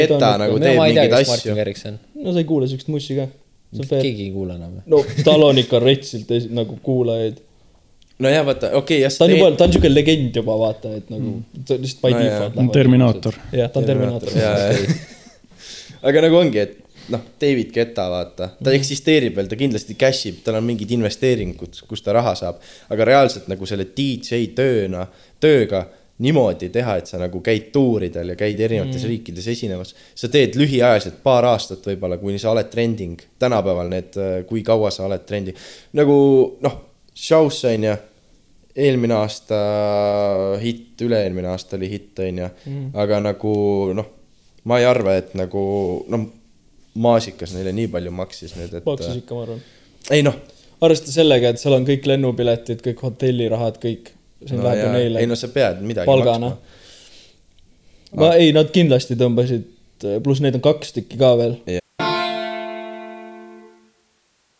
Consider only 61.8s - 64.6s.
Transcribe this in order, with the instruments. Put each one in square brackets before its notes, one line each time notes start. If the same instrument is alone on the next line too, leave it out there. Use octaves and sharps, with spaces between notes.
[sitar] A3 F4